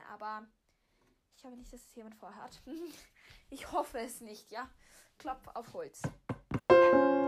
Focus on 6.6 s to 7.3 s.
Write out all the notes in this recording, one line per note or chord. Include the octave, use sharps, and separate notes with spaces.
F4 C5
C#4